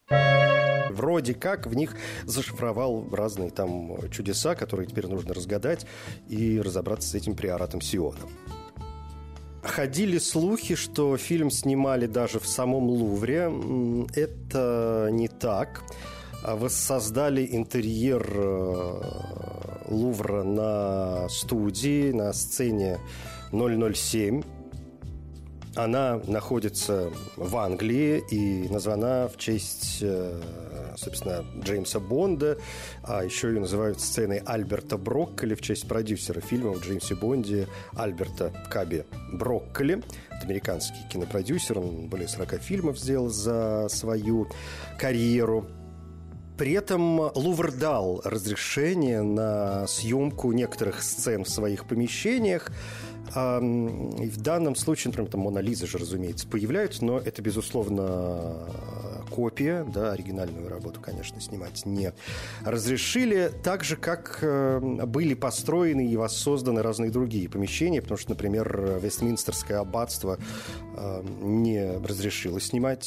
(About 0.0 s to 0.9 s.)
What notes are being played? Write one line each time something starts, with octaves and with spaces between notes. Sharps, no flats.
C#3 C#5 D5 F5 E6